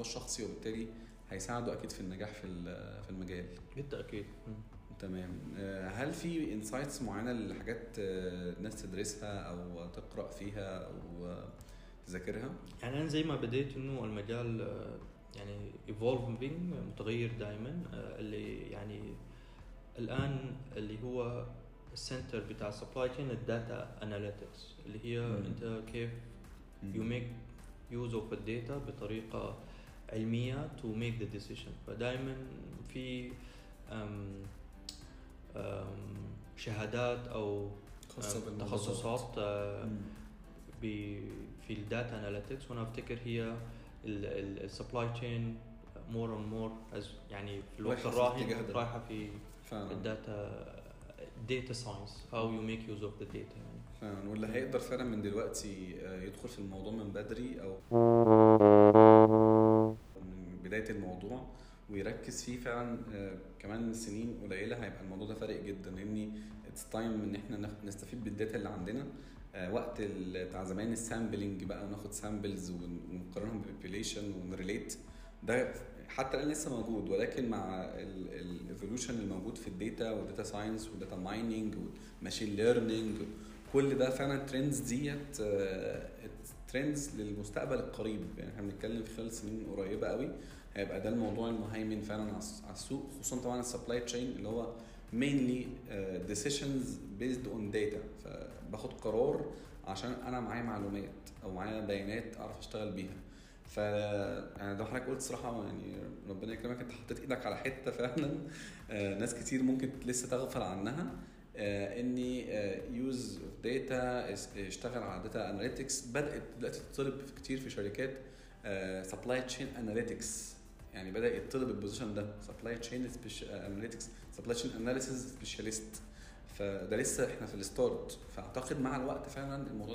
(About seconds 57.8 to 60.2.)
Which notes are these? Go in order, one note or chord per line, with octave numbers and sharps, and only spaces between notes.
A#2
A2
G#2
A2
A2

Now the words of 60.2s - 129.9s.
من بداية الموضوع ويركز فيه فعلا آه، كمان سنين قليلة هيبقى الموضوع ده فارق جدا. لاني it's time إن إحنا نستفيد بال data اللي عندنا. آه، وقت بتاع زمان ال sampling بقى وناخد samples ونقارنهم ب population ون relate ده حتى الآن لسه موجود ولكن مع ال evolution الموجود في الداتا والداتا ساينس والداتا مايننج والماشين ليرنينج كل ده فعلا trends data trends للمستقبل القريب. يعني إحنا بنتكلم في خلال سنين قريبة قوي هيبقى ده الموضوع المهيمن فعلا على الس- على السوق خصوصا طبعا ال supply chain اللي هو uh, decisions based on data. فباخد قرار عشان أنا معايا معلومات أو معايا بيانات أعرف أشتغل بيها. ف يعني ده حضرتك قلت صراحة يعني ربنا يكرمك أنت حطيت إيدك على حتة فعلا. آه، ناس كتير ممكن لسه تغفل عنها. آه، إني use of data اشتغل على data analytics بدأت دلوقتي تطلب كتير في شركات supply chain analytics يعني بدا يطلب ال position ده. supply chain analytics supply chain analysis specialist فده لسه إحنا في ال start فأعتقد مع الوقت فعلا الموضوع